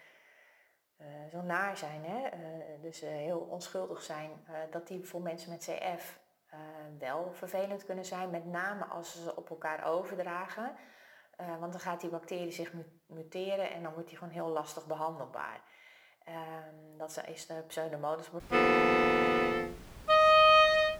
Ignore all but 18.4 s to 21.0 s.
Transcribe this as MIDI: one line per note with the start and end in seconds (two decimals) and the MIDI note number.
18.52 19.75 39
18.52 19.75 53
18.52 19.75 59
18.52 19.75 69
20.09 20.94 75